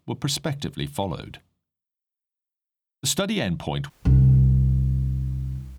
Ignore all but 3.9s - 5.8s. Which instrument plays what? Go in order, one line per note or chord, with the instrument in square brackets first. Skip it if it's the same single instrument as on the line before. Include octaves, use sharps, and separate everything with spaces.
[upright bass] C2 D4